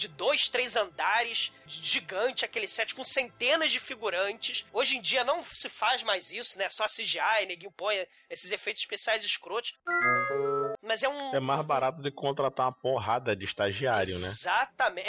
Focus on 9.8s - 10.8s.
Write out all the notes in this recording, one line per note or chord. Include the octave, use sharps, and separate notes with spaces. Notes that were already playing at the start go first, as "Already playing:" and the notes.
F4 F6 F#6 B6
B2 D#6 G#6 C7
C#5
C#3 A4
E6
A4 E5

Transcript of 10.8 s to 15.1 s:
Mas é um. É mais barato de contratar uma porrada de estagiário, né? Exatamente.